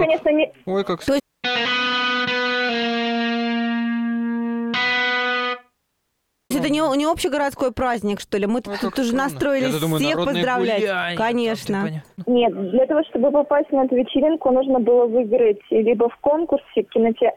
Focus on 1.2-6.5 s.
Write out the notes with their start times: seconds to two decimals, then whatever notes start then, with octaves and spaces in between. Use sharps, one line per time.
1.45 B3
1.56 A#3
1.65 B3
2.27 B3
2.69 A#3
4.74 B3